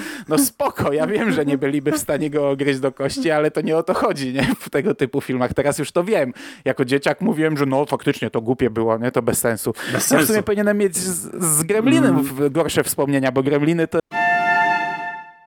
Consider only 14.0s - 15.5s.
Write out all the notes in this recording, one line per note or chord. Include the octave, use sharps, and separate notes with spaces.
F5 A5